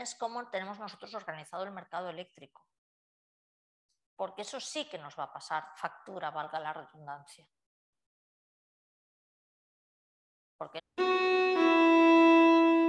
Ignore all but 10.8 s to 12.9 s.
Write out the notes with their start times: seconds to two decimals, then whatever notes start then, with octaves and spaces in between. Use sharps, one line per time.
10.98 F#4
11.57 E4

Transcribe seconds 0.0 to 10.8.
es cómo tenemos nosotros organizado el mercado eléctrico. Porque eso sí que nos va a pasar factura, valga la redundancia. Porque